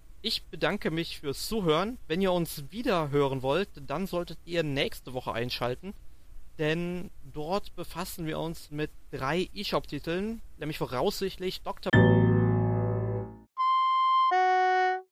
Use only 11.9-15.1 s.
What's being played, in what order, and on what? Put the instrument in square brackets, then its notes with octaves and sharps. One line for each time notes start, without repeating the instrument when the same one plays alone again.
[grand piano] A1 F#3 B3 A6 G7
[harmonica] C6
F#4